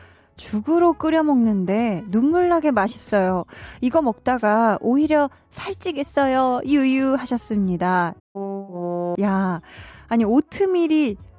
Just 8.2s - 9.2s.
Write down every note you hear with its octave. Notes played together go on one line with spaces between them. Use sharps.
G3
F3